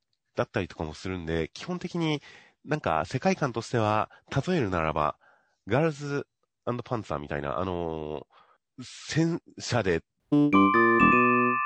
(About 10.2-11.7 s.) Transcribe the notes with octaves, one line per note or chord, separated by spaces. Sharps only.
D3
G2 C6 D6 D7
A#2 C6 D#6 A6
E1 D6 E7
B2 D#7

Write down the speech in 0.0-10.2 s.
だったりとかもするんで、基本的になんか世界観としては、例えるならば、ガールズパンツァーみたいな、あの戦車で